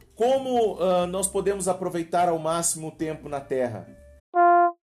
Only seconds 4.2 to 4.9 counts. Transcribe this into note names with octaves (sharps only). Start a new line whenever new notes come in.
F4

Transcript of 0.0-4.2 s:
como uh, nós podemos aproveitar ao máximo o tempo na terra?